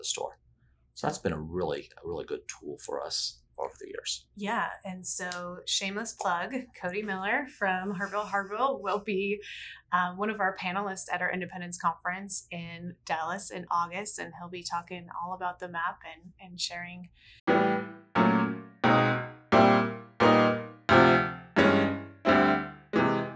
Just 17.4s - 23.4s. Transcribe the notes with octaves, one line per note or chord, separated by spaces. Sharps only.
A2 E3 G3 B3
A#2 F#3 A3 C#4
C#2 B2 G#3 C4 D#4
A#2 G3 C4 E4
A#2 G3 B3 D#4
D2 C3 F3
G2 E3 G#3 C#4
D2 D3 G3 C4 E4
C3 E3 G#3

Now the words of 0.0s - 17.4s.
the store. So that's been a really, a really good tool for us over the years. Yeah. And so, shameless plug Cody Miller from Hartville Hartville will be um, one of our panelists at our Independence Conference in Dallas in August. And he'll be talking all about the map and, and sharing